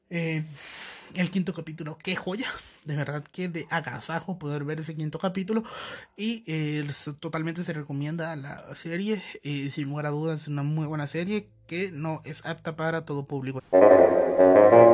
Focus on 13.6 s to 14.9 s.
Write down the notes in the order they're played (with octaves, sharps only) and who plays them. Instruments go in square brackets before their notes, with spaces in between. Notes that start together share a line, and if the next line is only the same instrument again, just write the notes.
[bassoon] F#2
G#2
F#2
F2
F#2
G#2
A#2